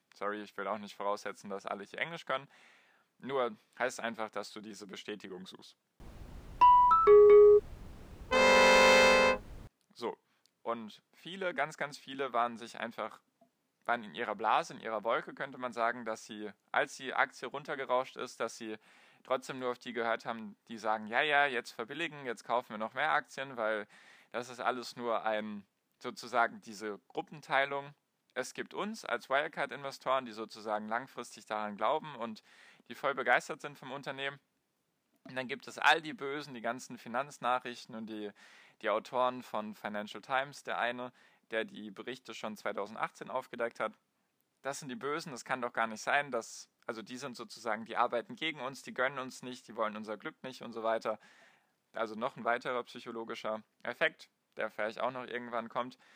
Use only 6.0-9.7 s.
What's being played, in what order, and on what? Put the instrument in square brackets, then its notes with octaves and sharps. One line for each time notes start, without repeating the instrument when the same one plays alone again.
[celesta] B5
E6
G#4
G#4
[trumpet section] G3 G#3 B3 A4 C5